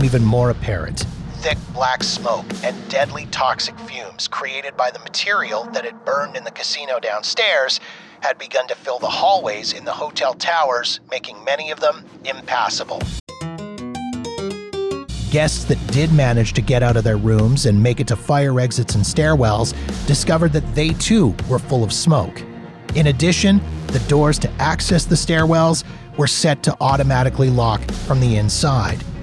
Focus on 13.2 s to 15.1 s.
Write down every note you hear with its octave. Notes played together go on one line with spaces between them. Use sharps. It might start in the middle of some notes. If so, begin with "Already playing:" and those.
C5
E3
G#3
B2
G5
A2
A#4
G3
G#4
G4
C#4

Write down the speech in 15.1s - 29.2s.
Guests that did manage to get out of their rooms and make it to fire exits and stairwells discovered that they too were full of smoke. In addition, the doors to access the stairwells were set to automatically lock from the inside,